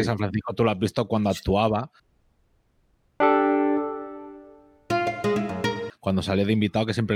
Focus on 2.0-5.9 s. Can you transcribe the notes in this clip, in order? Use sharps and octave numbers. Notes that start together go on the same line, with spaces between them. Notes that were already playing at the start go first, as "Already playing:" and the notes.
D4 G4 A4
F4
F5
G#3
E4
F#2
A#4